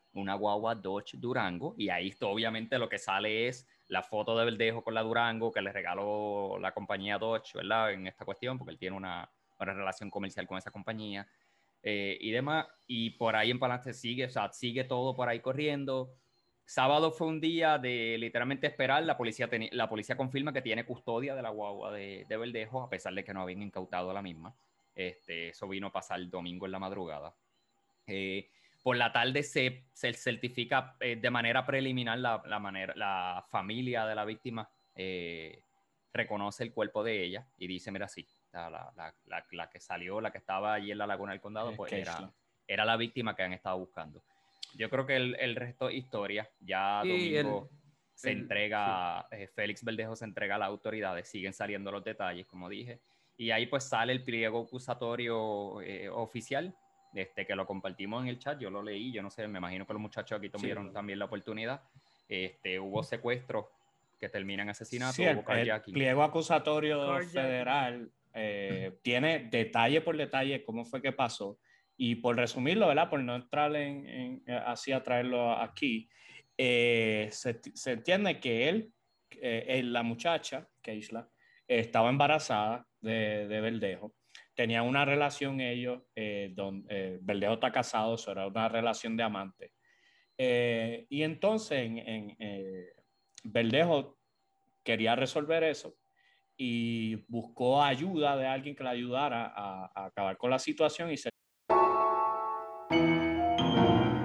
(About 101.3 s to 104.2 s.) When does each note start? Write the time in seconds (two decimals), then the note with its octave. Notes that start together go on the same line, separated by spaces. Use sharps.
101.69 F#4 A4 E5 G#5 A5 C#6
102.90 E2 E4 C#7 F#7
103.36 F5
103.58 F1 F2 A#3 G7
103.74 B1 A2 F4 A#4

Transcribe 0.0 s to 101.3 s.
una guagua Dodge Durango y ahí obviamente lo que sale es la foto de Verdejo con la Durango que le regaló la compañía Dodge, ¿verdad? En esta cuestión, porque él tiene una, relación comercial con esa compañía eh, y demás. Y por ahí en Palante sigue, o sea, sigue todo por ahí corriendo. Sábado fue un día de literalmente esperar. La policía, la policía confirma que tiene custodia de la guagua de, de Verdejo, a pesar de que no habían incautado la misma. Este, eso vino a pasar el domingo en la madrugada. Eh, por la tarde se, se certifica eh, de manera preliminar la, la, manera, la familia de la víctima eh, reconoce el cuerpo de ella y dice, mira, sí, la, que salió, la que estaba allí en la laguna del condado, pues era, era la víctima que han estado buscando. Yo creo que el, el resto historia, ya domingo se entrega, eh, Félix Verdejo se entrega a las autoridades, siguen saliendo los detalles, como dije, y ahí pues sale el pliego acusatorio oficial este, que lo compartimos en el chat, yo lo leí, yo no sé, me imagino que los muchachos aquí tuvieron también la oportunidad. Este, hubo secuestros que terminan asesinato, sí, el, pliego acusatorio federal eh, tiene detalle por detalle cómo fue que pasó. Y por resumirlo, ¿verdad? Por no entrar en, así a traerlo aquí, eh, se, se, entiende que él, eh, la muchacha, Keisla, estaba embarazada de, de Verdejo tenían una relación ellos, eh, donde eh, Verdejo está casado, eso era una relación de amante. Eh, y entonces en, Verdejo quería resolver eso y buscó ayuda de alguien que le ayudara a, acabar con la situación y se